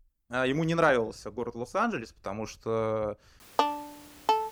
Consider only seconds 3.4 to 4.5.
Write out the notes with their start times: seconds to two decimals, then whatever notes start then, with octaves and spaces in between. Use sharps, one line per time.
3.59 D4
4.29 A4